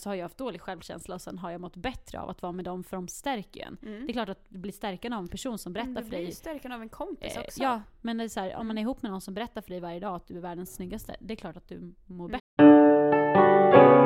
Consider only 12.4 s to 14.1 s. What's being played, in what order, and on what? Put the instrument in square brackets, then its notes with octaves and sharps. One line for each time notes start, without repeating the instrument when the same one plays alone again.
[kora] D3
A4
G3 F#4
C#3 B3 C#5 F5